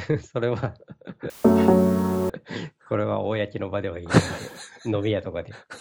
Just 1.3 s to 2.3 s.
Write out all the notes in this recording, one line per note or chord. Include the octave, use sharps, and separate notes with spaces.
F#2 A3
F#3